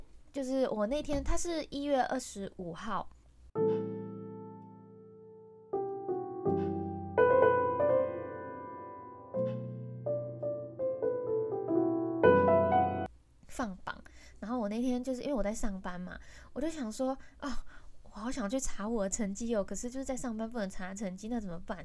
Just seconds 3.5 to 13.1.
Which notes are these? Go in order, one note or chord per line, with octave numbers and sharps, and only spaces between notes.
A2 E3 G3 C4 A4
G4
F#4
F#2 E3 G3 G4
B4
C5
B4
D5
C5
B2 F#3 A3 C5
D5
D5
C5
B4
A4
G4
E4
F#4
F#2 E3 G3 B3 B4
E5
F#5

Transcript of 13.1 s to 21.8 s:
放榜，然后我那天就是因为我在上班嘛，我就想说啊，我好想去查我的成绩哦，可是就是在上班不能查成绩，那怎么办？